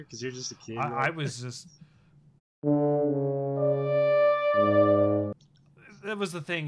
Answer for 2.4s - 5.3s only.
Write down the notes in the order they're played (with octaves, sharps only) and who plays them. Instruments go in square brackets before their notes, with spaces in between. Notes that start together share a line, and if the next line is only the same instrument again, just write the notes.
[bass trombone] D3
C#3
[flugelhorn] D5
[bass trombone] G#2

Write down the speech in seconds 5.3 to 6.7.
That was the thing.